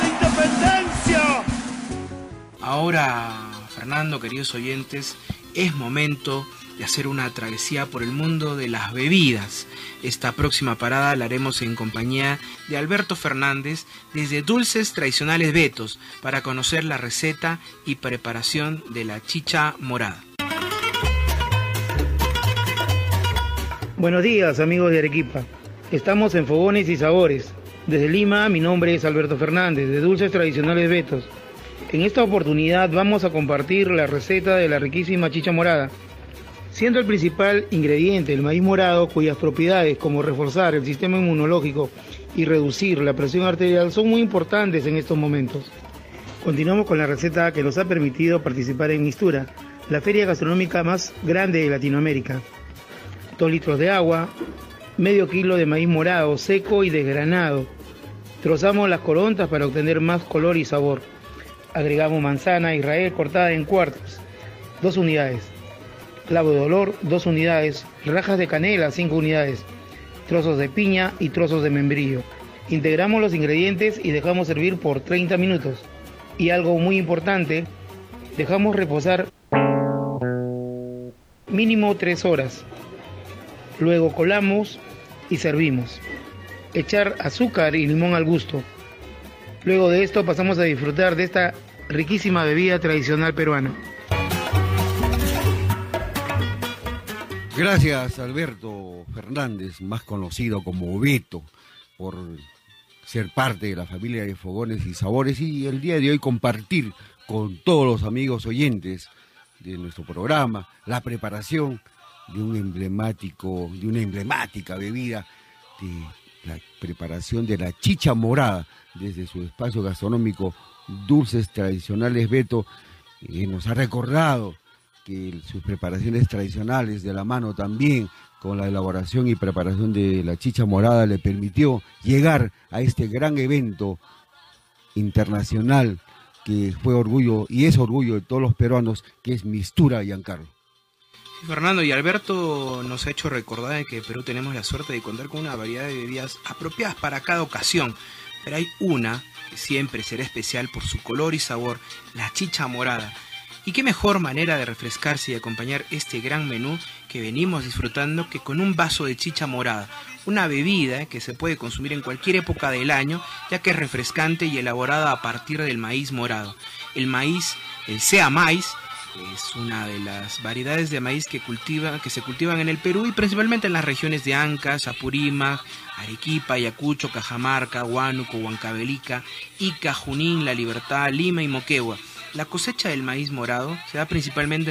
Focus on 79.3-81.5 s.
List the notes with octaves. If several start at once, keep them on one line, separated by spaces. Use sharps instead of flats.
C#3 A3 C4 C#4
B2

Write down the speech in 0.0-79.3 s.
la independencia! Ahora, Fernando, queridos oyentes, es momento de hacer una travesía por el mundo de las bebidas. Esta próxima parada la haremos en compañía de Alberto Fernández desde Dulces Tradicionales Betos para conocer la receta y preparación de la chicha morada. Buenos días amigos de Arequipa. Estamos en Fogones y Sabores. Desde Lima mi nombre es Alberto Fernández de Dulces Tradicionales Betos. En esta oportunidad vamos a compartir la receta de la riquísima chicha morada siendo el principal ingrediente el maíz morado cuyas propiedades como reforzar el sistema inmunológico y reducir la presión arterial son muy importantes en estos momentos. Continuamos con la receta que nos ha permitido participar en Mistura, la feria gastronómica más grande de Latinoamérica. 2 litros de agua, medio kilo de maíz morado seco y desgranado. Trozamos las corontas para obtener más color y sabor. Agregamos manzana Israel cortada en cuartos, dos unidades clavo de olor 2 unidades, rajas de canela 5 unidades, trozos de piña y trozos de membrillo. Integramos los ingredientes y dejamos servir por 30 minutos. Y algo muy importante, dejamos reposar